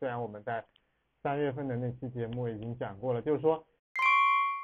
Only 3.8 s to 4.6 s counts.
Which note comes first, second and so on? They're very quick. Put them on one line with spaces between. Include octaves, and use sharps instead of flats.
C7 C6 D7 C#6